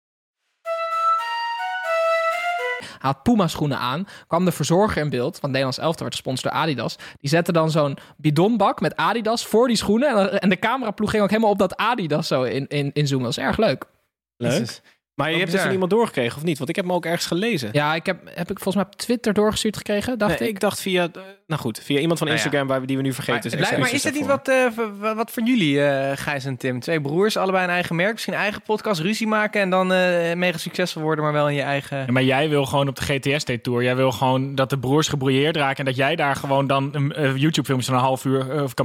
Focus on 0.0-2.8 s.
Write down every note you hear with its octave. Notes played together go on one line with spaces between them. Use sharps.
E5
E6
A#5
F#5
E5
F5
B4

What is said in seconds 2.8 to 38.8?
Hij had Puma schoenen aan. Kwam de verzorger in beeld, want Nederlands elftal werd gesponsord door Adidas. Die zette dan zo'n bidonbak met Adidas voor die schoenen. En, en de cameraploeg ging ook helemaal op dat Adidas zo in, in, inzoomen. Dat was erg leuk. Leuk. Maar je hebt dus van iemand doorgekregen, of niet? Want ik heb hem ook ergens gelezen. Ja, ik heb, heb ik volgens mij op Twitter doorgestuurd gekregen, dacht Nee, ik. ik dacht via, nou goed, via iemand van Nou ja. Instagram waar we, die we nu vergeten. Maar, Dus het lijkt- maar is dit niet wat, eh, v- wat voor jullie, eh Gijs en Tim? Twee broers, allebei een eigen merk, misschien eigen podcast, ruzie maken en dan eh, mega succesvol worden, maar wel in je eigen... Ja, maar jij wil gewoon op de GTS-tour. Jij wil gewoon dat de broers gebrouilleerd raken. En dat jij daar gewoon dan een eh, YouTube-filmpje van een half uur eh, kan